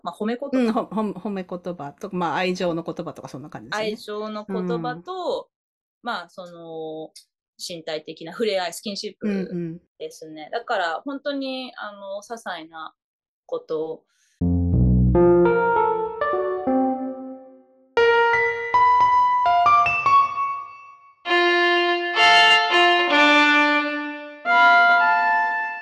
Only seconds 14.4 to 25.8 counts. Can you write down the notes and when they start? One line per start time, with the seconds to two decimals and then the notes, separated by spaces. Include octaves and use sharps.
14.41 F2
14.73 B1
15.15 F3
15.45 A#4
15.76 A4
16.21 D5
16.33 F#4
16.67 C4
17.97 A#4
18.33 B6
18.74 B5
19.01 B5
19.46 F5
19.66 D6
19.86 E7
20.06 C#6
21.27 F4
22.14 A4 F5
22.71 F4
23.09 D4
24.47 F5 B5
25.00 A5